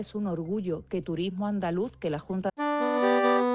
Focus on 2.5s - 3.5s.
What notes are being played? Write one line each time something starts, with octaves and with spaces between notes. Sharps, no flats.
D4 D5
B3
G4
B3